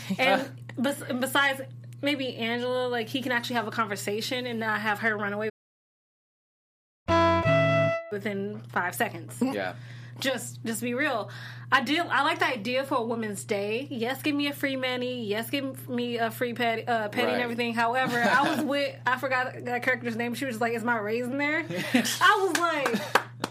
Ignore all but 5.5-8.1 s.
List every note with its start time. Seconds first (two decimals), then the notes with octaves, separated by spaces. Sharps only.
7.08 F#2 E4
7.45 A2 D#3 C#4 E5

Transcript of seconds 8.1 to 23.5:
within five seconds. Yeah. just just be real. I did. I like the idea for a Women's Day. Yes, give me a free mani. Yes, give me a free pet, uh, petty Right. and everything. However, I was with. I forgot that character's name. She was like, "Is my raisin there?" I was like,